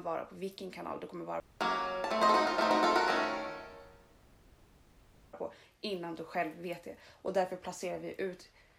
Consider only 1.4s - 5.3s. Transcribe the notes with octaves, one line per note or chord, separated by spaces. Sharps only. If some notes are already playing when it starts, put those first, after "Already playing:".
F#3 A#3 C#4
A5
A3 C4
C5 D#5
A4
D#4 F#4
F4
A3 C4 D#4 F4
D#4 F#4
F4 A4
F#4 A#4
D#3 A3 C#4